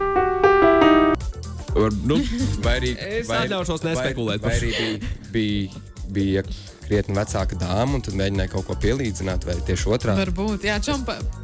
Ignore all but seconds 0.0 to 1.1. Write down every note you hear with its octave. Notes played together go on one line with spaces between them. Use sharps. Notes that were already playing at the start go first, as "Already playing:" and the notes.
Already playing: G4
F#4
G4
E4
D#4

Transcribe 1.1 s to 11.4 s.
Var, nu, Vai arī, Es vai- atļaušos nespekulēt Vai, par vai arī bija, bija, bija krietni vecāka dāma, un tad mēģināja kaut ko pielīdzināt, vai tieši otrādi. Varbūt, jā, čompa